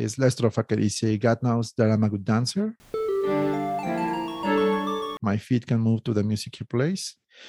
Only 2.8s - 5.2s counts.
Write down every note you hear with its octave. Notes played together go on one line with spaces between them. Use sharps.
A4
G4
D3 G3 D4 G4
F5
A5
F3 A#3 E4 G5
A5
A5
A#5
C#6
G3 D4 A4 C#5 A#5
C#6
C#6
D6
C#6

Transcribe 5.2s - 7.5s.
My feet can move to the music he plays.